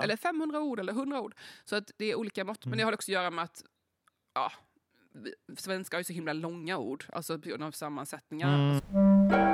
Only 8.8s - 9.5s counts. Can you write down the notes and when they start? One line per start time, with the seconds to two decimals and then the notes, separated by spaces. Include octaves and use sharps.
8.91 G3
9.30 E4 A#4 C#5 G5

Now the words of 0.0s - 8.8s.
Eller 500 ord eller 100 ord. Så att det är olika mått. Men det har också att göra med att ja, svenska har ju så himla långa ord, alltså på grund av sammansättningar.